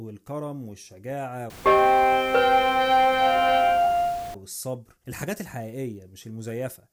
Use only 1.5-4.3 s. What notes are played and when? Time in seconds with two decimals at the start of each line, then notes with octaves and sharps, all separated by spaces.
1.66 C4 G4 C5 D#5 G5
2.34 B4
3.23 F5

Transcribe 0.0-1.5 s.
والكرم والشجاعة